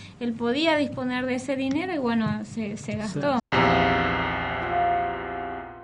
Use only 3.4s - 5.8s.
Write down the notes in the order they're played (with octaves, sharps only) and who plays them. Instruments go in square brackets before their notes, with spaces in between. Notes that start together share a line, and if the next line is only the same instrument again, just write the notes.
[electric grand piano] A#1 E2 C3 [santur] A#3 B3 D#4
[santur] E5
F4 F#5